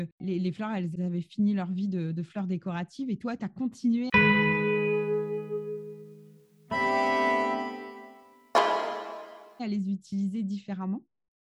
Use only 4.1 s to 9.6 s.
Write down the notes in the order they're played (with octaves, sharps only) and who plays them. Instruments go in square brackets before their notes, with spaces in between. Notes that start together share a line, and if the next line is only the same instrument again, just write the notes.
[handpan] D#3 G#3 [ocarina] G#4 [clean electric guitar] B4
[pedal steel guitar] A3 C4 D4 [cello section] B3 G4 [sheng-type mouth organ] E5 [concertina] B5
[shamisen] G#3 E4 F4